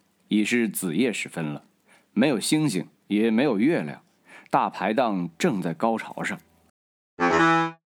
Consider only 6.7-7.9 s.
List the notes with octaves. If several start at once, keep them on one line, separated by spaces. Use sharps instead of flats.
F2
E2
E3